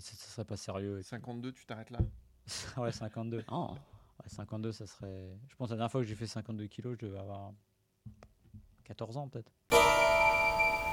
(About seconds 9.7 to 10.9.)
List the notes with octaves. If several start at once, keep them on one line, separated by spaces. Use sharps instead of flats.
D#4 E4 A#4 D5 E5 A5 D7